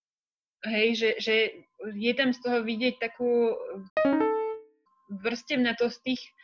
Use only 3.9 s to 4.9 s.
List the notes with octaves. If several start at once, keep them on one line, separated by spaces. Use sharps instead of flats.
D#5
C#4
D#4
A4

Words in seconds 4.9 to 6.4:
vrstevnatosť tých,